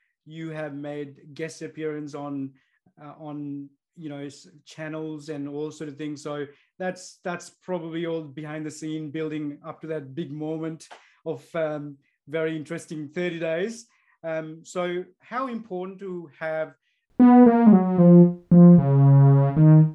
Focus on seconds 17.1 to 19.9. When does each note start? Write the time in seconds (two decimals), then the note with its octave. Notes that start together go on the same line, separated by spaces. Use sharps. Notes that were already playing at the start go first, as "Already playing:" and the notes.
17.20 B3
17.46 A#3
17.67 G#3
17.72 F#3
17.98 F3
18.52 F3
18.78 C#3
19.57 D#3